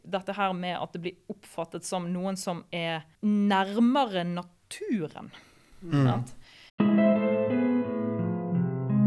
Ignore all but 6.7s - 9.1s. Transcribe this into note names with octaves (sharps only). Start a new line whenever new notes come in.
G#3 E4 G#4
C5 E5
A2 A4 C5
B3 G#4 B4
A2
F3
C3
G#3